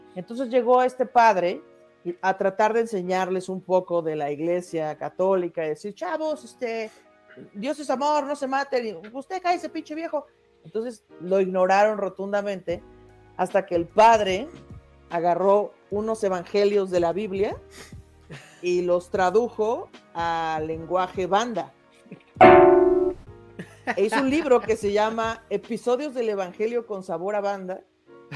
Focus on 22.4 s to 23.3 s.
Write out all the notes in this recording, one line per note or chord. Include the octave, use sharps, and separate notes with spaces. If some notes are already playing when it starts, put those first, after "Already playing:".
D4 F4 F#4 D5 E5 F#5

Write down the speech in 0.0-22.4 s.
Entonces llegó este padre a tratar de enseñarles un poco de la iglesia católica y decir, chavos, este, Dios es amor, no se maten, usted cae ese pinche viejo. Entonces lo ignoraron rotundamente hasta que el padre agarró unos evangelios de la Biblia y los tradujo al lenguaje banda.